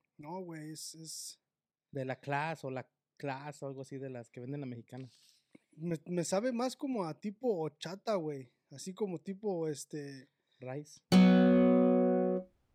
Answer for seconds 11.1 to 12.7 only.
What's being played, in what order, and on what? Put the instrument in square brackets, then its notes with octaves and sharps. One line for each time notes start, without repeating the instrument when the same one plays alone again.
[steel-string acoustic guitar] F#3 B3